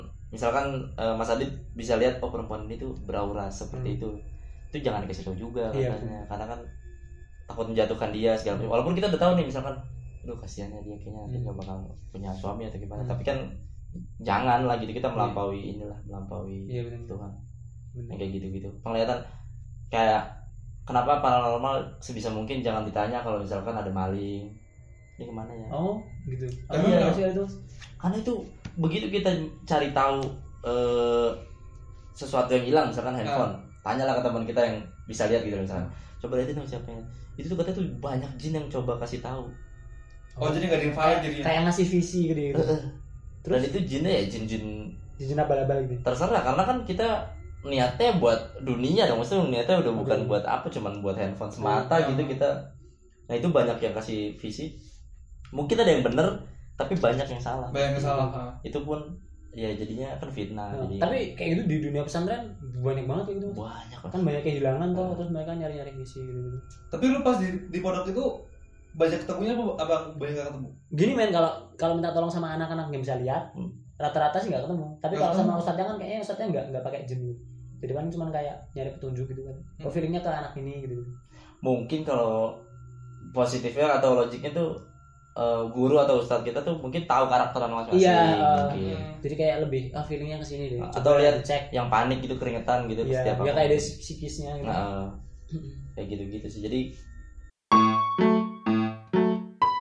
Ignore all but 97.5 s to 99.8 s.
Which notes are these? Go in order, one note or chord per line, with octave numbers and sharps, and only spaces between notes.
A2 C#6
F#3 A3
A2
F#3 A3
B5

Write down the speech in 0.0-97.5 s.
misalkan eh, Mas Adit bisa lihat oh perempuan ini tuh beraura seperti Hmm. itu itu jangan dikasih tahu juga Iya, katanya karena kan takut menjatuhkan dia segala macam walaupun kita udah tahu nih misalkan lu kasihannya dia kayaknya nanti Hmm. nggak bakal punya suami atau gimana. Hmm. tapi kan jangan lah gitu kita melampaui inilah melampaui iya benar Tuhan. Yang kayak gitu-gitu. Penglihatan kayak kenapa paranormal sebisa mungkin jangan ditanya kalau misalkan ada maling? Ini ke mana ya? Oh gitu. Oh, Emang iya. sih itu karena itu begitu kita cari tahu eh, sesuatu yang hilang misalkan handphone tanyalah ke teman kita yang bisa lihat gitu misalkan. Coba lihatin dong siapa yang itu tuh katanya tuh banyak jin yang coba kasih tahu Oh, jadi nggak di-invite jadinya. kayak ngasih visi gitu, gitu. dan terus itu jinnya ya jin-jin jijin abal-abal gitu terserah karena kan kita niatnya buat dunia dong maksudnya niatnya udah bukan Oke. buat apa cuman buat handphone semata Iya. gitu kita nah itu banyak yang kasih visi mungkin ada yang bener tapi banyak yang salah Banyak yang salah. ha. itu pun ya jadinya kan fitnah Nah, jadi tapi kayak gitu di dunia pesantren banyak banget kayak gitu banyak kan banyak kehilangan tuh terus mereka nyari-nyari visi gitu, gitu Tapi lu pas di, di pondok itu banyak ketemunya apa, apa banyak nggak ketemu? gini men kalau kalau minta tolong sama anak-anak yang bisa lihat Hmm. rata-rata sih nggak ketemu tapi kalau sama ustadznya kan kayaknya ustadznya nggak nggak pakai jin gitu jadi kan cuma kayak nyari petunjuk gitu kan Hmm. oh feelingnya ke anak ini gitu, mungkin kalau positifnya atau logiknya tuh eh, guru atau ustadz kita tuh mungkin tahu karakter anak masing-masing Iya, mungkin. jadi kayak lebih ah feelingnya ke sini deh Atau lihat cek yang panik gitu keringetan gitu Iya, setiap ya apa. kayak ada psikisnya gitu. Nah, kayak gitu-gitu sih jadi